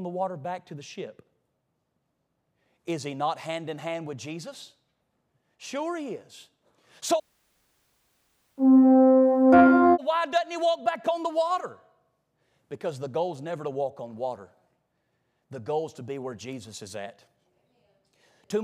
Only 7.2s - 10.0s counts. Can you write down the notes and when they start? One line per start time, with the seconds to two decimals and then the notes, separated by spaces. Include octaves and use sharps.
8.61 C4
9.52 F4